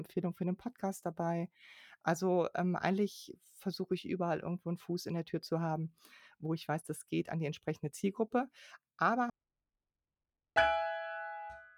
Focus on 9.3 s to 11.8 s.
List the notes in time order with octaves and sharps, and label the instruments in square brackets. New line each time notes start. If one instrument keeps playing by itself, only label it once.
[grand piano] E5 G#5 F#6 G#6 D7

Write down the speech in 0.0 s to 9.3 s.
Empfehlung für den Podcast dabei. Also, ähm, eigentlich versuche ich überall irgendwo 'n Fuß in der Tür zu haben, wo ich weiß, das geht an die entsprechende Zielgruppe. Aber